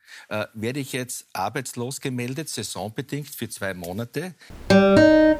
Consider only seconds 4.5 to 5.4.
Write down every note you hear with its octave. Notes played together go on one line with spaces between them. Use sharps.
G3
D#4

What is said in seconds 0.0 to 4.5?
Äh, werde ich jetzt arbeitslos gemeldet, saisonbedingt für zwei Monate,